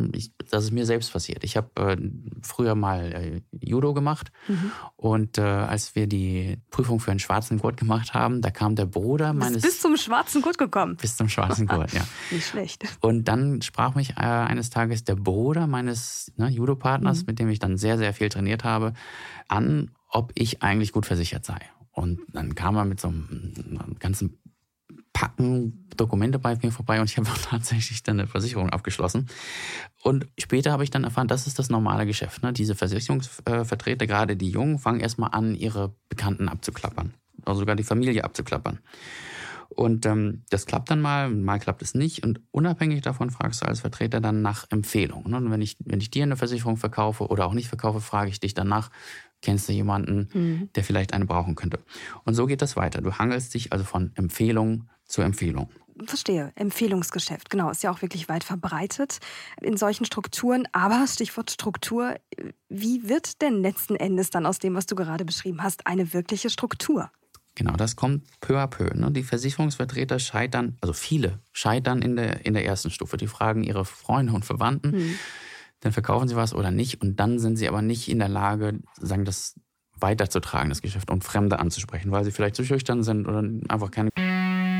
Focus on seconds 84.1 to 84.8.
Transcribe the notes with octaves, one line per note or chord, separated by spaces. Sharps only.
F#3